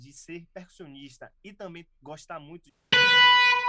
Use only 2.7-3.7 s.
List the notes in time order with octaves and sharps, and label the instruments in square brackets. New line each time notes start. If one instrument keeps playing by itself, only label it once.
[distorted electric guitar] B4